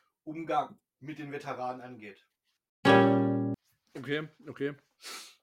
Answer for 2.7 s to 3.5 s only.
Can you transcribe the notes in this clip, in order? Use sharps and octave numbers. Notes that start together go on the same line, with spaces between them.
A#2 G3 C#4